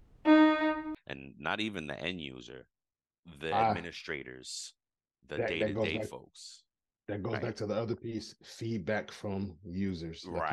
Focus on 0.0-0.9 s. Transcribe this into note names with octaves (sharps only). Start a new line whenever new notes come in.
D#4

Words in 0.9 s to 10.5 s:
and not even the end user the uh, administrators the that, day-to-day that folks that goes right. back to the other piece feedback from users like right.